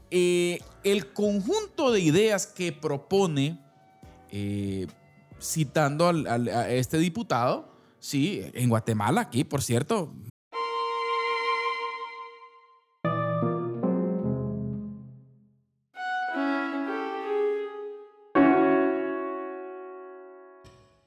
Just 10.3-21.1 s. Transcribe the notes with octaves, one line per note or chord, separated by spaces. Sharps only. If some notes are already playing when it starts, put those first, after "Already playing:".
A#4 C6
A#2 E3 D5 D6 D#6 A6
B2 A#3 F4
F#3 G#3 C4
E2 C3 G#3
F#5
C#4 E4
G4 A4
G#4
C#4 E4 F#4 C#5